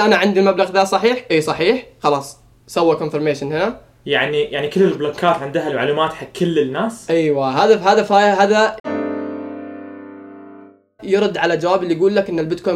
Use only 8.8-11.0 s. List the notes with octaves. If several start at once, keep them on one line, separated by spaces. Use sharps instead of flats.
G2 A3 C4 D4 D#4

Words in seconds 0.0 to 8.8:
أنا عندي المبلغ ذا صحيح؟ اي صحيح. خلاص سوى confirmation هنا. يعني يعني كل ال block ات عندها المعلومات حق كل الناس. أيوه هذا هذا هذا